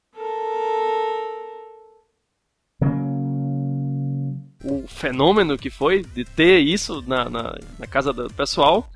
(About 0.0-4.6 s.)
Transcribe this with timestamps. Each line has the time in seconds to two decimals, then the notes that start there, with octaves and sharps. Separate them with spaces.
0.15 A4 A#4
2.81 C#3 F#3 A#3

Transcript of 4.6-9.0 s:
O fenômeno que foi de ter isso na, na, na casa do pessoal.